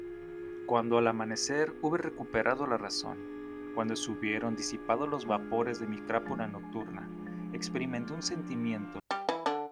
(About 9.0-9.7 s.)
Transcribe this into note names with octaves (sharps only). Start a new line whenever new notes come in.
G3 G4
E3 E4
D3 D4